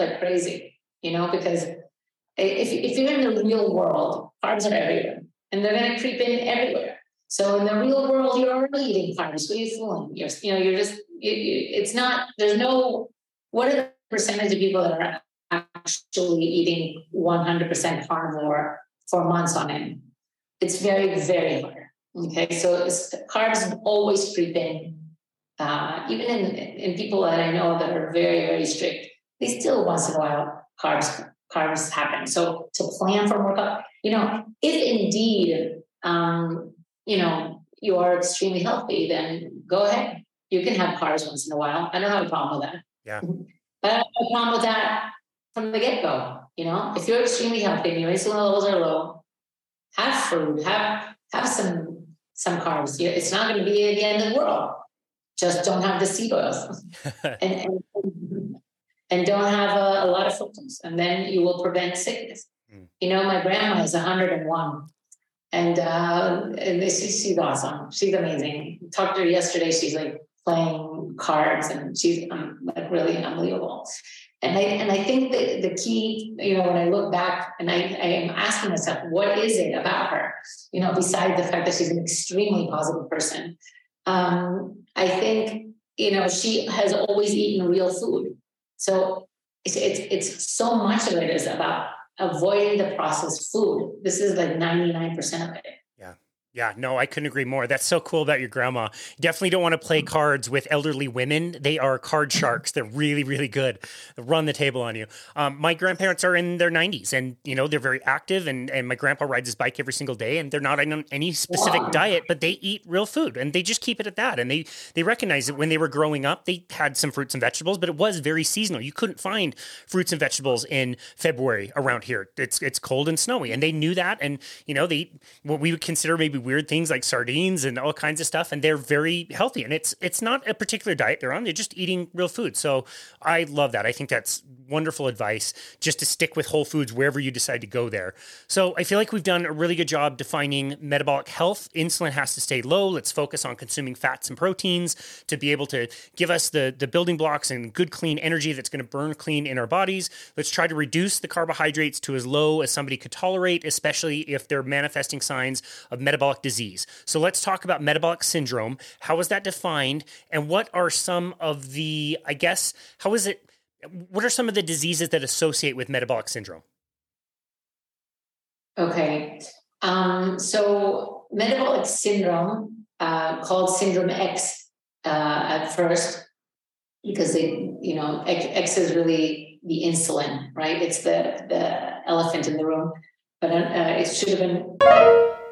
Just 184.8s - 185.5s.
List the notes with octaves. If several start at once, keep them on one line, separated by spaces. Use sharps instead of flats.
C#5
F5
D#5
E5
A#4